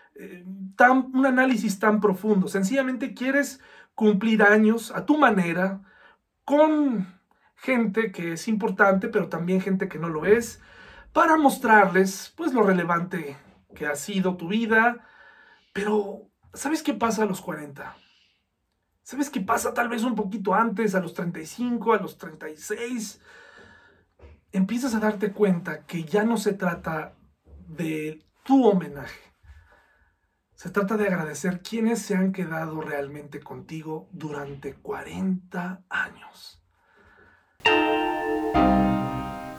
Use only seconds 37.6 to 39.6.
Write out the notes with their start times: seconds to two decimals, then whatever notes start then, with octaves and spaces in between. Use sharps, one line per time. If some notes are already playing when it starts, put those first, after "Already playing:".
37.66 D#4 F4 A4 G5 A5 A#5
38.54 B1 C3 G3 C4 D#4 F5